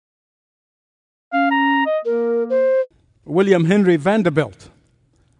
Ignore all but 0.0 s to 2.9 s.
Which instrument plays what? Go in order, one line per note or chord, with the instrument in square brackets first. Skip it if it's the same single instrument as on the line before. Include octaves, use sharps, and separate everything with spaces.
[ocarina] C#4 [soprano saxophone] F5
[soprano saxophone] A#5
D#5
[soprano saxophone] A#3 [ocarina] A#4
[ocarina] C5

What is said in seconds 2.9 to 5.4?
William Henry Vanderbilt.